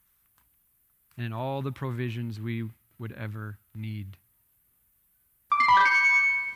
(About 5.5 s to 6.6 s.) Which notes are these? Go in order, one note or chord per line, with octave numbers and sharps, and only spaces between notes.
D6
C7
B5
G6
C#7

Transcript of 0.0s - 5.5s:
and in all the provisions we would ever need.